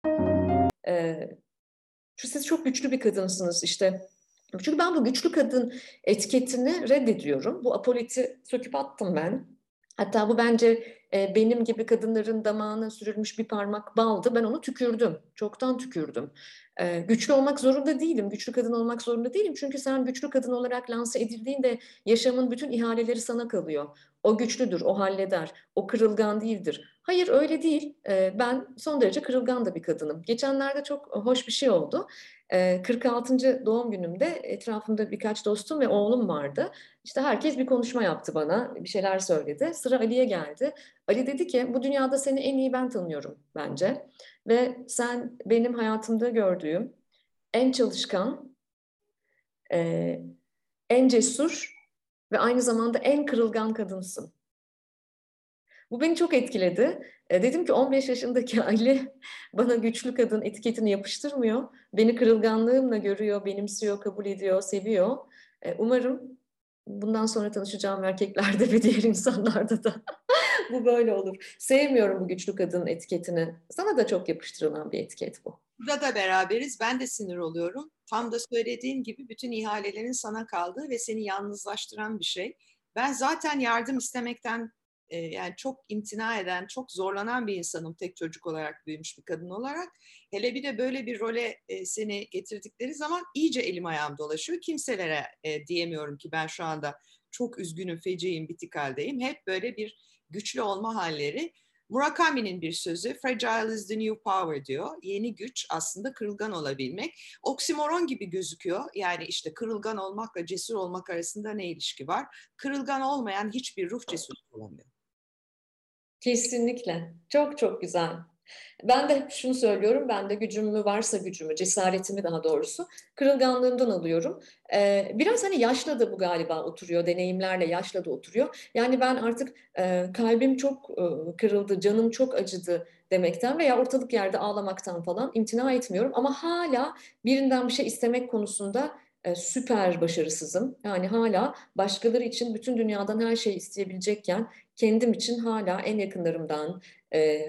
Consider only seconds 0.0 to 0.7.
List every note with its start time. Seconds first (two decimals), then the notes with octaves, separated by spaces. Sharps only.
0.04 D#4 D#5
0.18 F#2
0.26 D#5
0.33 F#2
0.48 C3 F5